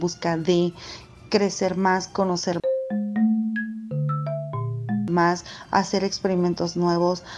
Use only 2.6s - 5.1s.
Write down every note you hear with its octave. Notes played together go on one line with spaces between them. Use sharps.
C5
G#3
A3
G#6
D3
E6
E5
A#2
G#3